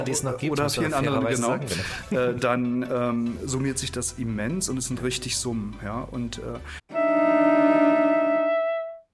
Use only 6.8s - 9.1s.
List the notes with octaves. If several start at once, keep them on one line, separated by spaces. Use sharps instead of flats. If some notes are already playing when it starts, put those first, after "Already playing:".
D4 D#4 E5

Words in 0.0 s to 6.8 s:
die es noch gibt, oder vielen anderen genau, sagen, genau. Äh, dann ähm, summiert sich das immens und es sind richtig Summen, ja und äh,